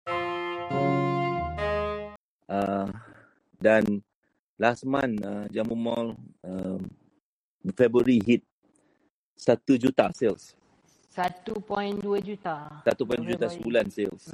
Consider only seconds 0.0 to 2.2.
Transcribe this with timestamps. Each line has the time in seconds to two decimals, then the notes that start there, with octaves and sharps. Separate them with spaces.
0.07 F3 C6 E6
0.70 C#3 F#3 F4
1.36 D#2
1.58 G#3